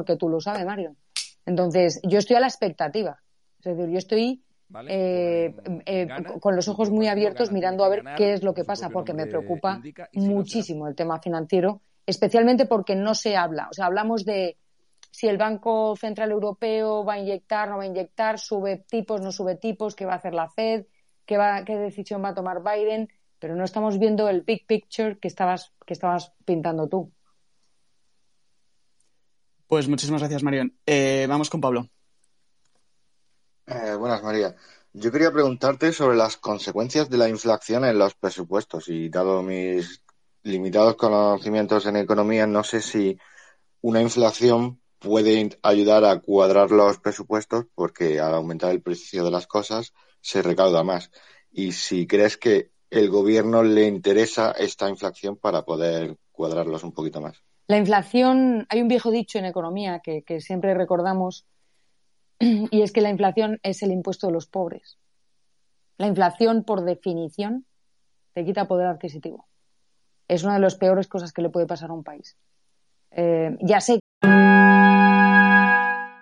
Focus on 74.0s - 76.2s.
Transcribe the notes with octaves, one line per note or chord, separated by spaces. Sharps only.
G3 B3 G#5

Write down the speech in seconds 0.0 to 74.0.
que tú lo sabe, Mario. Entonces, yo estoy a la expectativa. Es decir, yo estoy eh, pues, eh, con los ojos muy abiertos mirando a ver qué es lo que pasa, porque me preocupa muchísimo el tema financiero, especialmente porque no se habla. O sea, hablamos de si el Banco Central Europeo va a inyectar, no va a inyectar, sube tipos, no sube tipos, qué va a hacer la Fed, qué, va, qué decisión va a tomar Biden, pero no estamos viendo el big picture que estabas, que estabas pintando tú. Pues muchísimas gracias, Marion. Eh, vamos con Pablo. Eh, buenas, María. Yo quería preguntarte sobre las consecuencias de la inflación en los presupuestos y dado mis limitados conocimientos en economía, no sé si una inflación puede ayudar a cuadrar los presupuestos porque al aumentar el precio de las cosas se recauda más. Y si crees que el gobierno le interesa esta inflación para poder cuadrarlos un poquito más. La inflación, hay un viejo dicho en economía que, siempre recordamos y es que la inflación es el impuesto de los pobres. La inflación, por definición, te quita poder adquisitivo. Es una de las peores cosas que le puede pasar a un país. Eh, ya sé